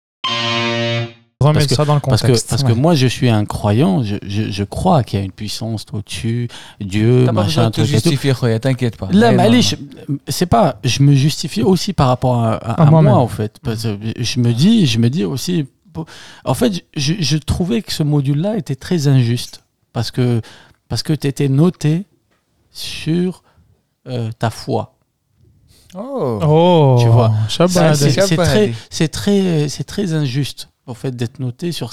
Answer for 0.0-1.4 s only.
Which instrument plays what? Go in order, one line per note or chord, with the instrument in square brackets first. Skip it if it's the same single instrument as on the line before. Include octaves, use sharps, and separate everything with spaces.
[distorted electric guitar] A#2 C6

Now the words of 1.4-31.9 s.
Parce que, ça dans le contexte. Parce que, parce que moi, je suis un croyant, je, je, je crois qu'il y a une puissance au-dessus, Dieu, T'as machin, truc. justifier, t'inquiète pas. Là, Malish, c'est pas, je me justifie aussi par rapport à, à, à moi, moi en fait. Parce que je me dis, je me dis aussi. En fait, je, je trouvais que ce module-là était très injuste. Parce que, parce que tu étais noté sur euh, ta foi. Oh. oh tu vois, c'est très, c'est très, c'est très injuste en fait d'être noté sur